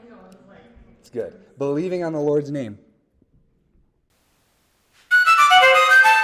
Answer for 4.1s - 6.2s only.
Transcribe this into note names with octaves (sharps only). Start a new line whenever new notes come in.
F#6
E6
D6
F#5
C5
D#6
G6
A5